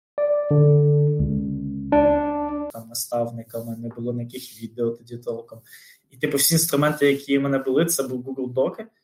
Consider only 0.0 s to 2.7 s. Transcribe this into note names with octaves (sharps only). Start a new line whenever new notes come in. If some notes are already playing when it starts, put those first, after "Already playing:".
D5
D3
C#2
D4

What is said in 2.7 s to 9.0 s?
там наставника, у мене не було ніяких відео тоді толком. І, типу, всі інструменти, які в мене були, це був Google Доки,